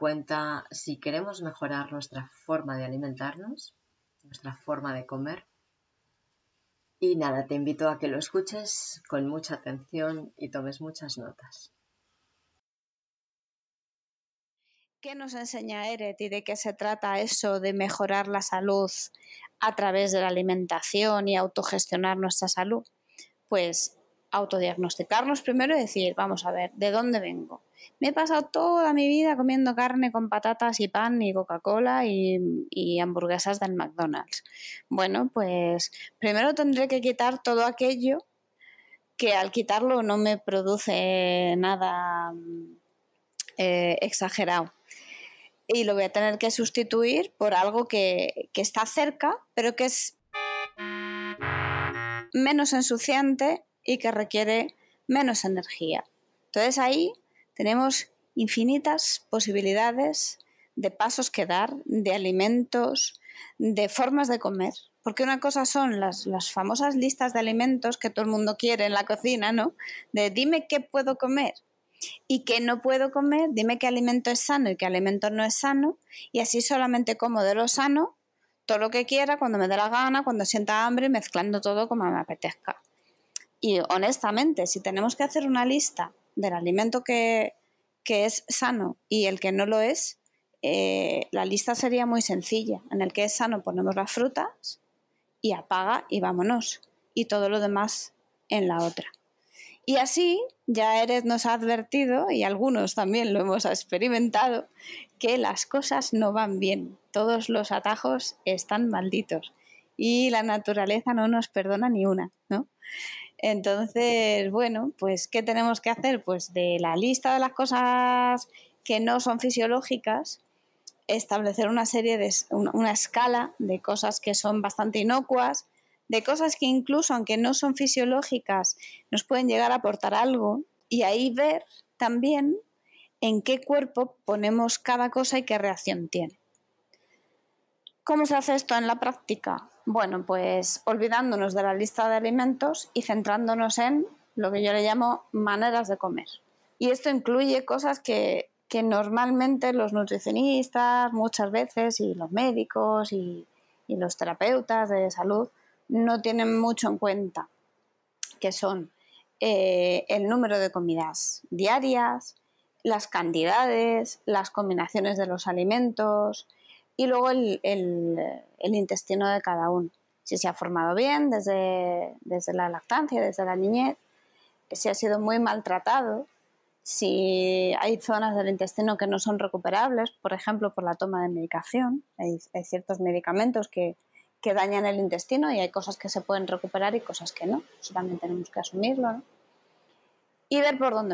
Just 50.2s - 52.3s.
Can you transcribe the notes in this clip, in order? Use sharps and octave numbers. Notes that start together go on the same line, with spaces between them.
G#4 D5 G5 G#5 D6
G#3 F4
F#2 A#2 C#3
A#2 A#6